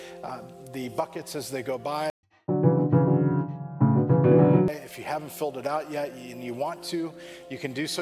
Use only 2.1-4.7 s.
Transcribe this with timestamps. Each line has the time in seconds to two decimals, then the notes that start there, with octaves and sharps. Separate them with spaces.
2.48 D3 F#3
2.63 C#3 E3
2.77 B2 D3
2.92 C#3 E3
3.07 D3 F#3
3.81 A2 C#3
3.95 B2 D3
4.09 C#3 E3
4.24 B2 D3
4.31 E3
4.39 D3 F#3
4.53 F#3